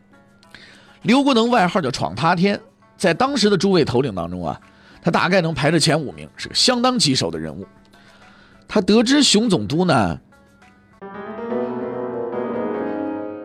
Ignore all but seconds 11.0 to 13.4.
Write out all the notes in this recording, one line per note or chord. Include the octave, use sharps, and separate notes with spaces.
G3
G#3
A3
A#3
B2 A3 B3
B2
A#3 C4
B2
A#2
B2 G#3 A#3
G2 B3
G#2 G#3 A#3
C#4 D#4